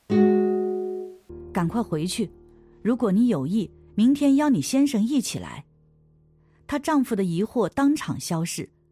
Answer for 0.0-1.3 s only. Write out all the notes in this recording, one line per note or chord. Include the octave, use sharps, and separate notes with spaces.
G#3 F#4